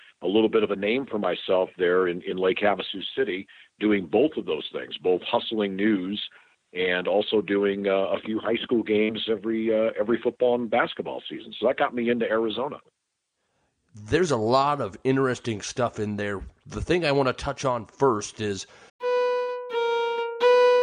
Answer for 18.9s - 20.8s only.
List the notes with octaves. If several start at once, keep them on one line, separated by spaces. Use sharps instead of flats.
B4
A#4
B4